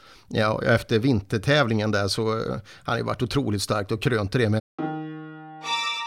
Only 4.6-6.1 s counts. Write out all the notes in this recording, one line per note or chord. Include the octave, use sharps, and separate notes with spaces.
D#3
A#5 D6 E6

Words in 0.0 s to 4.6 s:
Ja, efter vintertävlingen där så eh, han har varit otroligt starkt och krönte det med